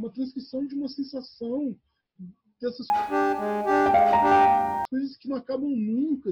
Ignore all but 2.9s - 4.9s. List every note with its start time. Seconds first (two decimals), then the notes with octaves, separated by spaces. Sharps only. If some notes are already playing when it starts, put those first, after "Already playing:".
Already playing: G#5
3.10 D4 G4
3.38 G#3
3.66 D4 G4
3.86 G5
3.94 G#3 F5
4.13 A#5
4.21 D4 G4
4.31 G5